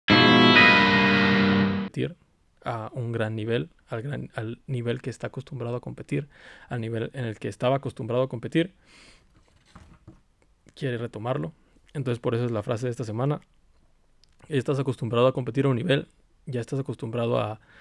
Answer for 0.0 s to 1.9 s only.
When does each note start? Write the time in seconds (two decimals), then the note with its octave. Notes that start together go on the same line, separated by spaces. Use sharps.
0.10 G#2 B2 F3 E4
0.55 G2 A#3 B4 D#5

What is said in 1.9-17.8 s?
a, un gran nivel, al nivel que está acostumbrado a competir, al nivel en el que estaba acostumbrado a competir quiere retomarlo. Entonces por eso es la frase de esta semana. Estás acostumbrado a competir a un nivel, ya estás acostumbrado a,